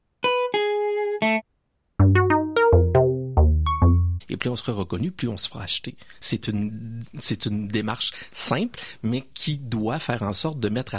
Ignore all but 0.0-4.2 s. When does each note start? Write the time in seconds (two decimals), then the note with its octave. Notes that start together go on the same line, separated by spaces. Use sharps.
0.24 B4
0.54 G#4
1.22 A3
2.00 G2
2.15 F#4
2.30 D#4
2.56 A#4
2.73 F2
2.95 C3
3.37 D#2
3.66 C#6
3.82 F2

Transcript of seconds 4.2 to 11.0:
Et plus on sera reconnu, plus on se fera acheter. C'est une, c'est une démarche simple, mais qui doit faire en sorte de mettre à